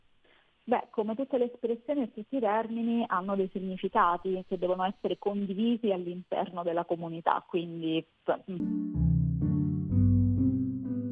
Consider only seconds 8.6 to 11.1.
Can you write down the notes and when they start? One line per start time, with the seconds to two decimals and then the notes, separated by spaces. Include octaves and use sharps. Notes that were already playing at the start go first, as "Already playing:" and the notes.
Already playing: F#3 A3 D4
8.94 D2 C3 E3
9.41 F#2 D3 F#3 A3 D4
9.89 A1 G2 F#3 B3
10.35 B2 G3 C4
10.83 A2 G3 B3